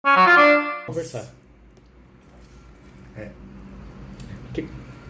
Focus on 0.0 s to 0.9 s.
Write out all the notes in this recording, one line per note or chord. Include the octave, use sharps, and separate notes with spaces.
C#4
F#3
F4
D4